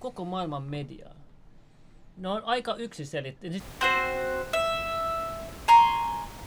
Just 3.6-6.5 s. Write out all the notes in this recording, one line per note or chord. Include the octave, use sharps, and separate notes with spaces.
C4 F#4 C5
E5
G#5 A#5 C6 C#6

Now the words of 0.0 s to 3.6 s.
koko maailman mediaa, No on aika yksiselitteinen.